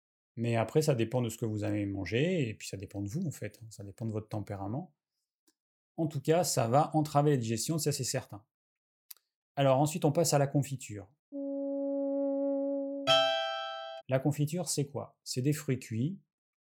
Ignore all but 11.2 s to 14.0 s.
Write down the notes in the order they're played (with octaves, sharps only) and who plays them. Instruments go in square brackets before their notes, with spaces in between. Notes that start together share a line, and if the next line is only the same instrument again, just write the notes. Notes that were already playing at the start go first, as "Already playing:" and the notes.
[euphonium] C#4
[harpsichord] E5 G5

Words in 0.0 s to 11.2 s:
Mais après, ça dépend de ce que vous avez mangé, et puis ça dépend de vous en fait, hein. ça dépend de votre tempérament. En tout cas, ça va entraver la digestion, ça c'est certain. Alors ensuite, on passe à la confiture.